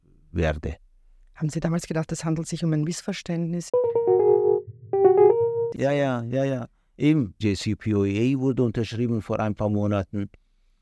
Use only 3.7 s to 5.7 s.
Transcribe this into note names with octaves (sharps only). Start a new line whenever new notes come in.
B4
A#4
A#4
F#4
G#4
G4
F#4
G#4
A#4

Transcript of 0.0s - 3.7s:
werde. Haben Sie damals gedacht, es handelt sich um ein Missverständnis?